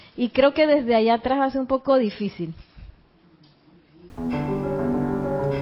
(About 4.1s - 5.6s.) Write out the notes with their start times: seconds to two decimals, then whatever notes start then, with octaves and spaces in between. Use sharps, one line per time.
4.18 E2
4.33 D3
4.48 G3
4.63 C#4
4.79 E2
4.94 D3
5.09 G3
5.24 C#4
5.39 C#3